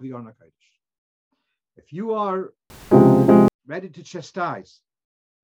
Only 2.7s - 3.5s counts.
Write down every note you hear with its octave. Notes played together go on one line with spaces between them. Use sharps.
C#2 C3 F3 G#3
C3 F3 G#3